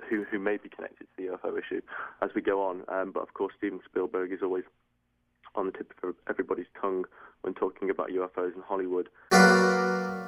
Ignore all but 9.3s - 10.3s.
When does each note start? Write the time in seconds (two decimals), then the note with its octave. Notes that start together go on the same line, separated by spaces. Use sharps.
9.32 F#3 A#3 F#4 B4 D5 F5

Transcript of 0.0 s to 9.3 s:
who who may be connected to the UFO issue as we go on. Um, but of course, Steven Spielberg is always on the tip of everybody's tongue when talking about UFOs in Hollywood,